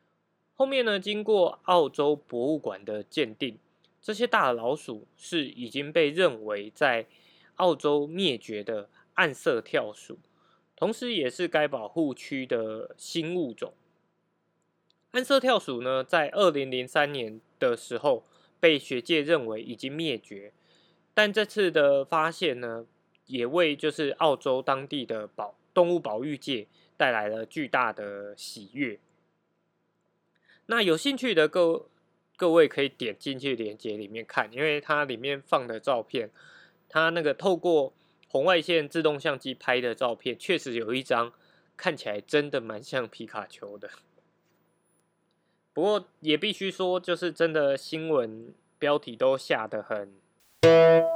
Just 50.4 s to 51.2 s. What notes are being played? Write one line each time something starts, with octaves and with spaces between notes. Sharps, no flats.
E3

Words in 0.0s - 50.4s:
后面呢，经过澳洲博物馆的鉴定，这些大老鼠是已经被认为在澳洲灭绝的暗色跳鼠，同时也是该保护区的新物种。暗色跳鼠呢，在二零零三年的时候被学界认为已经灭绝，但这次的发现呢，也为就是澳洲当地的保动物保育界带来了巨大的喜悦。那有兴趣的各各位可以点进去链接里面看，因为它里面放的照片，它那个透过红外线自动相机拍的照片，确实有一张看起来真的蛮像皮卡丘的。不过也必须说，就是真的新闻标题都下的很